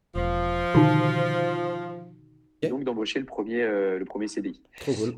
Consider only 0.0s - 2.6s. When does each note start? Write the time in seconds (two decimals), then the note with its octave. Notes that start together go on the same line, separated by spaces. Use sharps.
0.15 E1 F3
0.75 B2 D3 D#3 D#4 F#4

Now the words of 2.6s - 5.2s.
et donc d'embaucher le premier euh, le premier CDI cool.